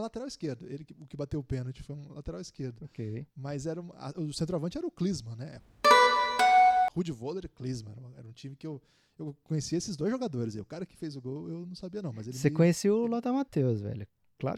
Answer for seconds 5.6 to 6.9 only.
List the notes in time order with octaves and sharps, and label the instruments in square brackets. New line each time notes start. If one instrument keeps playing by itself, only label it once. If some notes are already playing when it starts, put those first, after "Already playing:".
[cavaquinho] D5
B4
F#5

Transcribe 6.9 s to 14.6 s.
Rudi Voller e Klinsmann. Era um time que eu, eu conhecia esses dois jogadores. E o cara que fez o gol eu não sabia, não. Mas ele Você me... conhecia o Lothar Matheus, velho. Claro